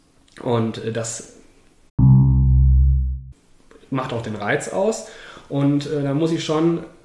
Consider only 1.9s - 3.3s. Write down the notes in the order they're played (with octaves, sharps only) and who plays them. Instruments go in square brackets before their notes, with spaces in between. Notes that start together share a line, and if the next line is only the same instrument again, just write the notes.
[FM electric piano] C2